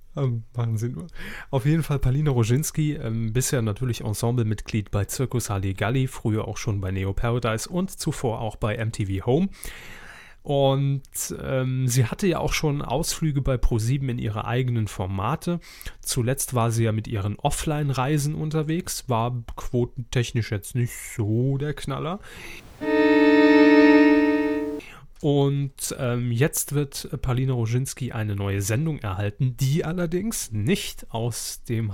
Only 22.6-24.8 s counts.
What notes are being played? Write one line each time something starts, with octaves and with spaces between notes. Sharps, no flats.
D4 D#4 A4